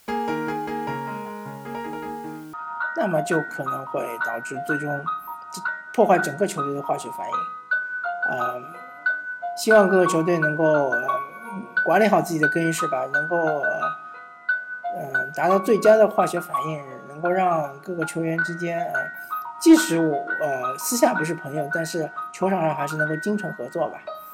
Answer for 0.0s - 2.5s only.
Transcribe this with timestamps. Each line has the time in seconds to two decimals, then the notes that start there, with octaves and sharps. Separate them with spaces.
0.08 A#3 G#4
0.28 D#3 A#4
0.47 D#3 G#4
0.67 A#3 G#4
0.87 C#3 A#4
1.07 G#3
1.26 G#3
1.45 C#3
1.65 A#3 G#4
1.75 A#4
1.84 D#3 G#4
1.93 A#4
2.02 A#3 G#4
2.24 D#3